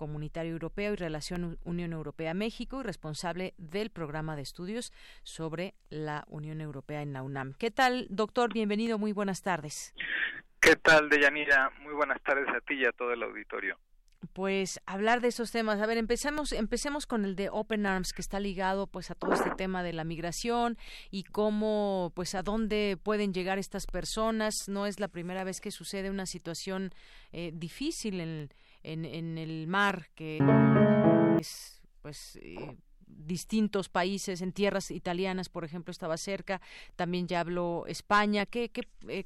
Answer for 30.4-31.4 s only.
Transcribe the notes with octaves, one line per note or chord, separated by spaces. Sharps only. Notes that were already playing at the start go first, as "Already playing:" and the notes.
Already playing: C#3 F#3
A3
G#3
E3